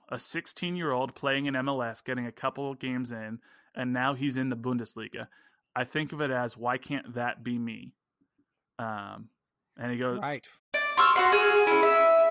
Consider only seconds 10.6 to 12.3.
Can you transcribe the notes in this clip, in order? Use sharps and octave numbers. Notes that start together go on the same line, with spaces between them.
D5
C6 C#6 E6 F6
F#4 F#5 C6
G#4 F6
C#4 E4
E5